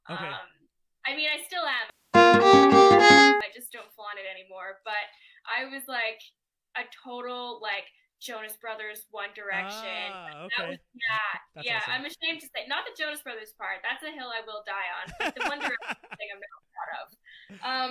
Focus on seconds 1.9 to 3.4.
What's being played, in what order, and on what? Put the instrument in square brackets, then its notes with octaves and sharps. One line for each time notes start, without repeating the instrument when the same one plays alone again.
[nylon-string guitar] A#3 [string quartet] F4
[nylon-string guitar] A#3
[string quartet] G4
[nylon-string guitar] C#4
[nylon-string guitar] A#3 [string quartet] G4
[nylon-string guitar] F4
[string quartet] G#4
[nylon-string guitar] C#4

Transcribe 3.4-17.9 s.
I just don't flaunt it anymore. But I was like a total like Jonas Brothers, One Direction. Ah, That was, okay. yeah, That's yeah. awesome. I'm ashamed to say, not the Jonas Brothers part. That's a hill I will die on. But the One Direction thing, I'm not proud of.